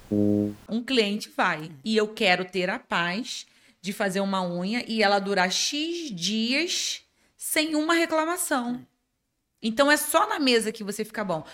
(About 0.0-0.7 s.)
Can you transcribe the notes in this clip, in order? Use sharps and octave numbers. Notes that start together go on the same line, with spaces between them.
G#2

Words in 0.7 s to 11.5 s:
Um cliente vai. E eu quero ter a paz de fazer uma unha e ela durar X dias sem uma reclamação. Então é só na mesa que você fica bom.